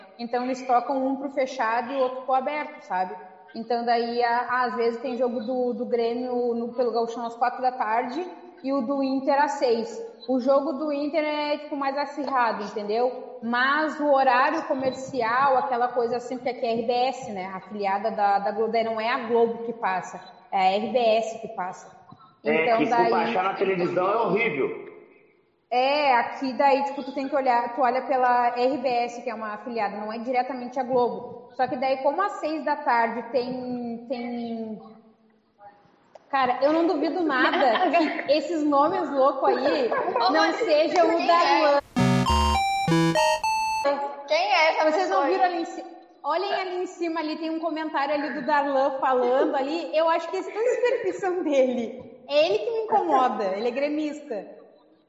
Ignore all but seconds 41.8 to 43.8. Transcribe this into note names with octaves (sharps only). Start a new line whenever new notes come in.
C3 F#3 B3
D2 A#5 C6
G5
E3 E4
D#5 A5 A#5
A5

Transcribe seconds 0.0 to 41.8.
Então eles tocam um pro fechado e o outro pro aberto, sabe? Então daí, a- às vezes tem jogo do, do Grêmio no, pelo Gauchão às quatro da tarde e o do Inter às seis. O jogo do Inter é tipo mais acirrado, entendeu? Mas o horário comercial, aquela coisa assim, porque aqui é a RBS, né? A afiliada da, da Globo, não é a Globo que passa, é a RBS que passa. É, Então que daí. baixar na televisão é horrível. É, aqui daí, tipo, tu tem que olhar, tu olha pela RBS, que é uma afiliada, não é diretamente a Globo. Só que daí, como às seis da tarde tem, tem Cara, eu não duvido nada que esses nomes loucos aí não sejam o Darlan.